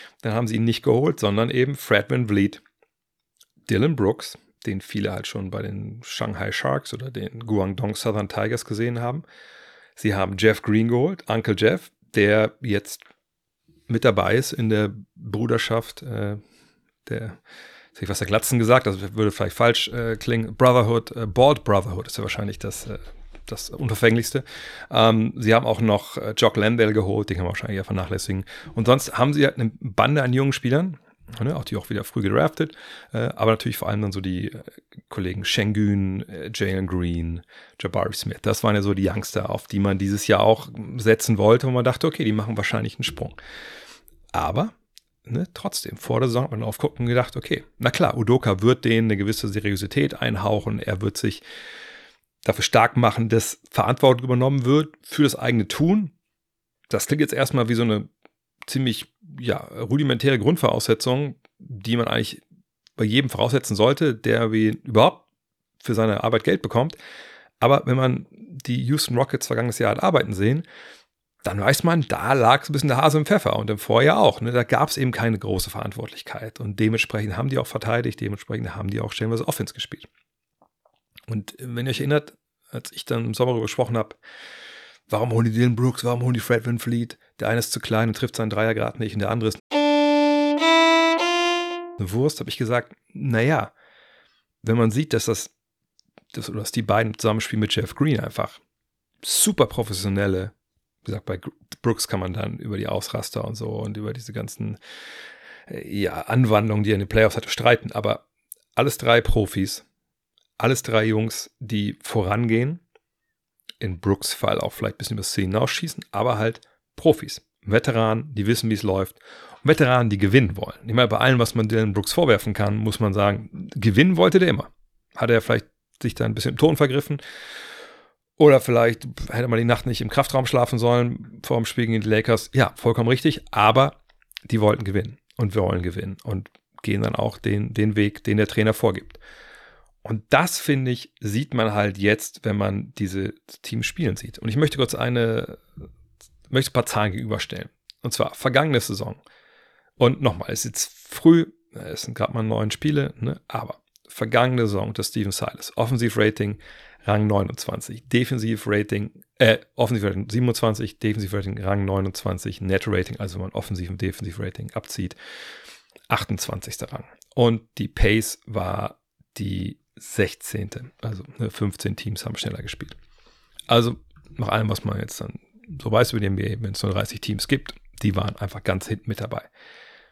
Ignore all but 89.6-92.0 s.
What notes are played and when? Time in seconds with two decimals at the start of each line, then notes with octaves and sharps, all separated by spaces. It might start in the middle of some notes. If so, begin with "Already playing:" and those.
89.71 D4
90.59 E4
91.19 F4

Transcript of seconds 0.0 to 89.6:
Dann haben sie ihn nicht geholt, sondern eben Fred Van Vliet. Dylan Brooks, den viele halt schon bei den Shanghai Sharks oder den Guangdong Southern Tigers gesehen haben. Sie haben Jeff Green geholt, Uncle Jeff, der jetzt mit dabei ist in der Bruderschaft äh, der, ich was der Glatzen gesagt, das würde vielleicht falsch äh, klingen, Brotherhood, äh, Bald Brotherhood ist ja wahrscheinlich das, äh, das Unverfänglichste. Ähm, sie haben auch noch äh, Jock Landale geholt, den kann man wahrscheinlich ja vernachlässigen. Und sonst haben sie halt eine Bande an jungen Spielern, Ne, auch die auch wieder früh gedraftet, äh, aber natürlich vor allem dann so die äh, Kollegen Shengun, äh, Jalen Green, Jabari Smith. Das waren ja so die Youngster, auf die man dieses Jahr auch setzen wollte, wo man dachte, okay, die machen wahrscheinlich einen Sprung. Aber ne, trotzdem, vor der Saison hat man aufguckt und gedacht, okay, na klar, Udoka wird denen eine gewisse Seriosität einhauchen, er wird sich dafür stark machen, dass Verantwortung übernommen wird für das eigene Tun. Das klingt jetzt erstmal wie so eine ziemlich ja, rudimentäre Grundvoraussetzung, die man eigentlich bei jedem voraussetzen sollte, der wie überhaupt für seine Arbeit Geld bekommt. Aber wenn man die Houston Rockets vergangenes Jahr hat arbeiten sehen, dann weiß man, da lag so ein bisschen der Hase im Pfeffer und im Vorjahr auch. Ne? Da gab es eben keine große Verantwortlichkeit. Und dementsprechend haben die auch verteidigt, dementsprechend haben die auch stellenweise Offense gespielt. Und wenn ihr euch erinnert, als ich dann im Sommer darüber gesprochen habe, warum holen die Dylan Brooks, warum holen die Fred Van Fleet? Der eine ist zu klein und trifft seinen Dreier gerade nicht und der andere ist